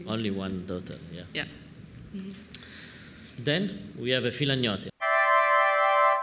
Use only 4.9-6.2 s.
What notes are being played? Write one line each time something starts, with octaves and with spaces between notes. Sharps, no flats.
D5 E5 G5 C6 A6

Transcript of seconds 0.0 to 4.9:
Only one daughter, yeah. Yeah. Then we have a Filagnotti.